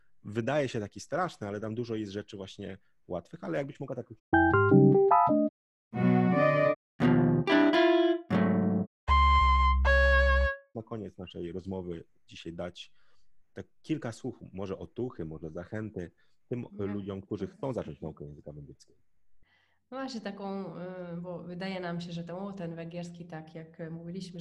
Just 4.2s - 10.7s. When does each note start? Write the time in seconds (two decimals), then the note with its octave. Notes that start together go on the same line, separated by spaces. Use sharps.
4.33 F2 E4 G5 G#5 G6
4.53 G#2 G4 C6 F6
4.71 C#3 F#3 G3 C#4 D#4 G4
4.94 G4
5.11 F5 G#5 A5 B5 D#6 E6
5.29 A3 D4 D#5
5.96 B2 F#3 F#4
6.33 D3 C4 D5 D#5
7.00 D#2 B2 D#3 F3
7.47 D4 E4 G4
7.73 E4 F4
8.30 G#2 F#3 A3
9.08 C#2 C6
9.41 C2
9.85 C#5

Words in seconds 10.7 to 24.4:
na koniec naszej rozmowy dzisiaj dać tak kilka słów, może otuchy, może zachęty tym ludziom, którzy chcą zacząć naukę języka węgierskiego. No właśnie taką, y, bo wydaje nam się, że ten, ten węgierski, tak jak mówiliśmy,